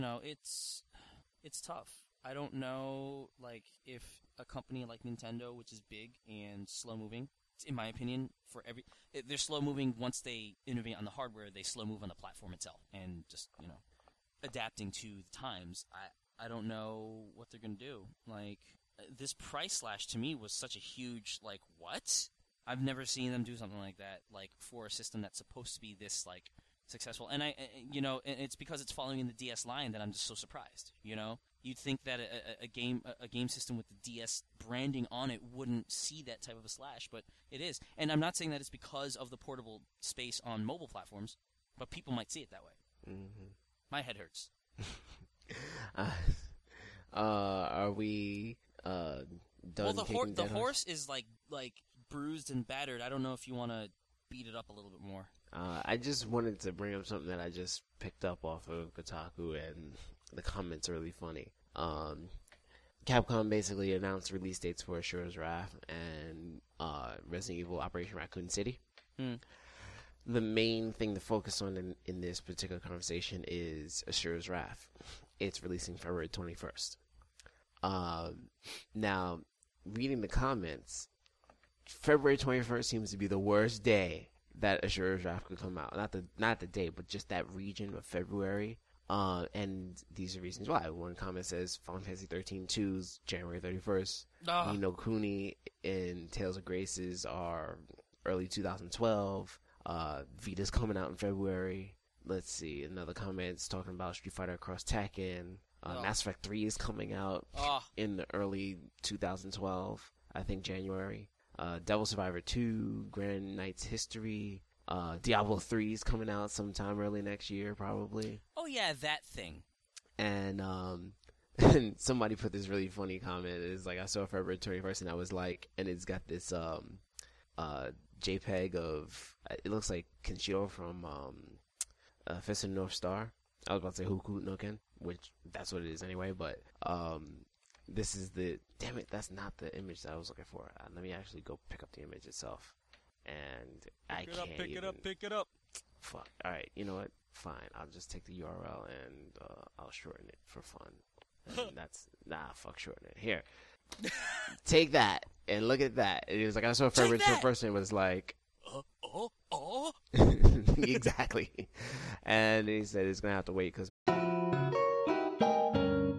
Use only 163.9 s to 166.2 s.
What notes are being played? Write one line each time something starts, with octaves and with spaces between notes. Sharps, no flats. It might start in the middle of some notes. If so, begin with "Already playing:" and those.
F3 E4 F#4
C#3 E4 F#4
A#4 C#5
D#4 E4 F#4 G4
A3 A#4 D#5 G5 G#5
D2 G2 C#4 A#4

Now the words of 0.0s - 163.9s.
know it's it's tough. I don't know like if a company like Nintendo, which is big and slow moving, in my opinion, for every they're slow moving once they innovate on the hardware, they slow move on the platform itself, and just you know adapting to the times. I I don't know what they're gonna do. Like uh, this price slash to me was such a huge like what? I've never seen them do something like that. Like for a system that's supposed to be this like successful, and I uh, you know it's because it's following in the DS line that I'm just so surprised. You know. You'd think that a, a, game a, game system with the DS branding on it wouldn't see that type of a slash, but it is. And I'm not saying that it's because of the portable space on mobile platforms, but people might see it that way. hmm My head hurts. Uh, uh, are we uh, done? well, the, hor- the horse is like like bruised and battered. I don't know if you want to beat it up a little bit more. Uh, I just wanted to bring up something that I just picked up off of Kotaku, and the comments are really funny. Um, Capcom basically announced release dates for Asura's Wrath and uh, Resident Evil Operation Raccoon City. Hmm. The main thing to focus on in, in this particular conversation is Asura's Wrath. It's releasing February 21st. Um, now, reading the comments, February 21st seems to be the worst day that Asura's Wrath could come out. Not the not the day, but just that region of February. Uh, and these are reasons why. One comment says Final Fantasy 13 2's January 31st. Ah. Ni no Kuni and Tales of Graces are early 2012. Uh, Vita's coming out in February. Let's see, another comment's talking about Street Fighter Cross Tekken. Uh, Oh. Mass Effect 3 is coming out Ah. in the early 2012, I think January. Uh, Devil Survivor 2, Grand Knight's History, uh, Diablo 3 is coming out sometime early next year, probably. Oh yeah, that thing. And, um, and somebody put this really funny comment. It's like, I saw February 21st and I was like, and it's got this, um, uh, JPEG of, it looks like Kenshiro from, um, uh, Fist of the North Star. I was about to say Hokuto no Ken, which that's what it is anyway, but, um, this is the, damn it, that's not the image that I was looking for. Uh, let me actually go pick up the image itself. And I can't even- it up, pick it up. Fuck. All right. You know what? Fine. I'll just take the URL and uh, I'll shorten it for fun. And that's nah. Fuck shorten it. Here. Take that and look at that. And he was like I saw first and it was like Oh, oh. exactly. And he said he's gonna have to wait because